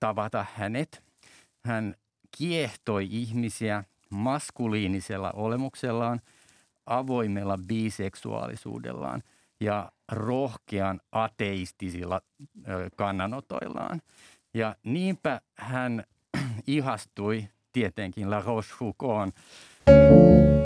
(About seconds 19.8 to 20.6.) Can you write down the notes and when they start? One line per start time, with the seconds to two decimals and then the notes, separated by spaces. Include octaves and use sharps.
19.87 D2 C#4
20.10 D3 F3 A3 D4
20.30 D2